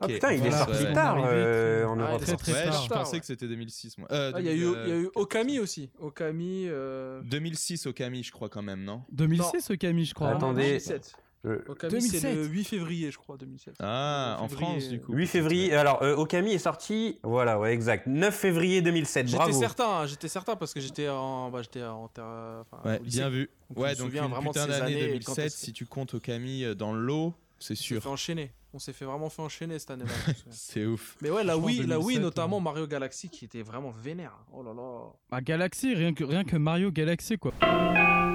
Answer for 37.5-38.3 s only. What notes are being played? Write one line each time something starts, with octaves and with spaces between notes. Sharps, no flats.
B1 F3 F4 E5
G4 F#5 G#5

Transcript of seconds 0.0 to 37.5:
Ah putain, il est sorti ouais. tard On est euh, en très- Europe. très, très Ouais, tard. je pensais ouais. que c'était 2006, moi. Euh, Ah, Il y a eu, euh, il y a eu Okami aussi. Okami. Euh... 2006 Okami, je crois quand même, non? 2006, Camille, je crois. Attendez. 2007. Je- Okami, c'est 2007. le 8 février, je crois, 2007. Ah, en France, du coup. 8 février. Alors, euh, Okami est sorti. Voilà, ouais, exact. 9 février 2007. J'étais Bravo. certain, hein, j'étais certain parce que j'étais en, bah, j'étais en terre, enfin, Ouais, bien vu. Donc, ouais, donc une vraiment de putain ces d'année années et quand 2007, est-ce que- si tu comptes Okami euh, dans le lot, c'est On s'est sûr. fait enchaîner. On s'est fait vraiment fait enchaîner cette année-là. C'est ouf. Mais ouais, la Wii, la 2007, Wii ouais. notamment Mario Galaxy qui était vraiment vénère. Oh là là. Ah, Galaxy, rien que, rien que Mario Galaxy, quoi.